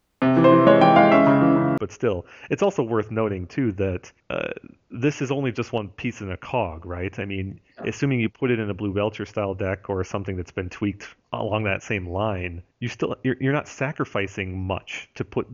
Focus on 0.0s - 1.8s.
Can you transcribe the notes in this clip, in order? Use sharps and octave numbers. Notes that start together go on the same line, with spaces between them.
C3
E3
C5
E3
G#3 C#5
E3 G5
G#3 F5
C#4 E5
C#3
E3
C#3